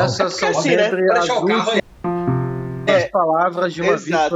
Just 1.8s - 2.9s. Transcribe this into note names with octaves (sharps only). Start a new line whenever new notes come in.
F3
C3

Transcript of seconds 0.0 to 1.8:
Essas é são assim, né? deixar o carro aí.